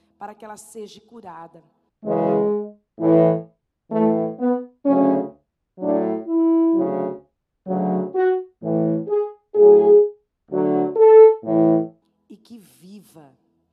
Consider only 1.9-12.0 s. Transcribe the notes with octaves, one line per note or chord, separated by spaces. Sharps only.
F#2 C#3 E3 G#3
A2 E3
A2 E3 A3
B3
D2 C#3 F#3 C#4
A2 F#3 D4
E4
D2 C#3 F#3
D2 C#3 F#3
F#4
A2 E3
G#4
A2 F#3 G#4
D2 D3 F#3
A4
A2
E3